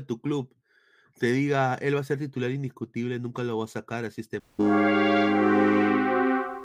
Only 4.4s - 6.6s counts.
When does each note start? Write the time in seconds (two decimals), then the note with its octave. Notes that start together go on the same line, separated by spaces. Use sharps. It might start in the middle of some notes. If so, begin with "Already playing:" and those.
4.60 G#2 G4 C#5 F5
5.25 C4 F#4 G4